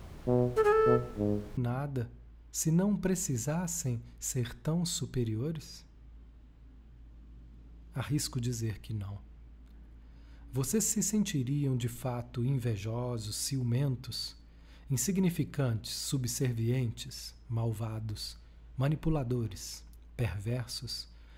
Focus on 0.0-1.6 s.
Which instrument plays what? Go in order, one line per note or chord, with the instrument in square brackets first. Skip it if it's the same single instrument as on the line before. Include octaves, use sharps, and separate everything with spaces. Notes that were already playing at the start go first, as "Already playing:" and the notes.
[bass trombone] B2
[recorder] A4
G#4
A4
[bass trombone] B2
G#2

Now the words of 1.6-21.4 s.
nada se não precisassem ser tão superiores? Arrisco dizer que não. Vocês se sentiriam de fato invejosos, ciumentos, insignificantes, subservientes, malvados, manipuladores, perversos,